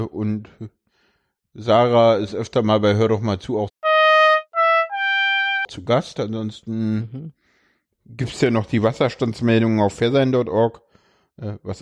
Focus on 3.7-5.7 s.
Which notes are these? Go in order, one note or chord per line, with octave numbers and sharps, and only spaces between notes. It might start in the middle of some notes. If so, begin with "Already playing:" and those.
D#5
E5
G5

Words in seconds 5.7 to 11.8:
zu Gast. Ansonsten Mhm. gibt's ja noch die Wasserstandsmeldungen auf fairsein.org, was